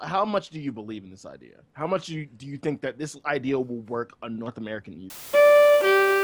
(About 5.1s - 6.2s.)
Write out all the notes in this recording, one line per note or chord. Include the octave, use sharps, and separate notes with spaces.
D5
G4